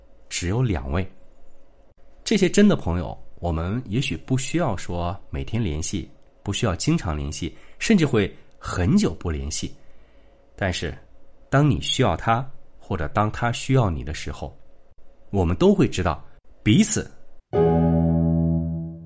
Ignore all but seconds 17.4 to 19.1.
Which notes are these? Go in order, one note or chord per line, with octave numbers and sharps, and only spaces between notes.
E2 D#3 G#4 D5 F#5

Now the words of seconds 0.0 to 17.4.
只有两位。这些真的朋友，我们也许不需要说每天联系，不需要经常联系，甚至会很久不联系。但是，当你需要他，或者当他需要你的时候，我们都会知道，彼此